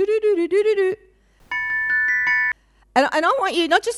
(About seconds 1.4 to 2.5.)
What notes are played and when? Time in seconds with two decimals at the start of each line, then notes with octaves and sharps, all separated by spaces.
1.51 B5 A6 C#7
1.70 A6
1.90 F#6 A6
2.08 B6
2.27 B5 A6 C#7